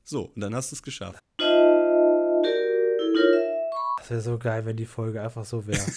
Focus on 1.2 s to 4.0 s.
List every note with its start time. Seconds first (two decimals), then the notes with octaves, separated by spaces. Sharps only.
1.39 D#4 F4 C5 D#5 E5 A5
2.44 F#4 G4 A#4 D5
2.99 E4 A4
3.14 D#4 F4 A#4 C#5
3.33 E5
3.72 B5 C#6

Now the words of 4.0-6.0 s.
Das wäre so geil, wenn die Folge einfach so wäre.